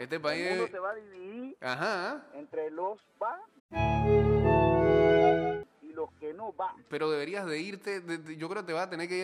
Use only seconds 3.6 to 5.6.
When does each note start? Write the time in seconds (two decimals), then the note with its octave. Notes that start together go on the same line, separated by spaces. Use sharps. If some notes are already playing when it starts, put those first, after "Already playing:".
3.73 D2 A2 E4 G#5
4.03 G#4
4.44 E3 F#4 A5
4.76 G#4 F#5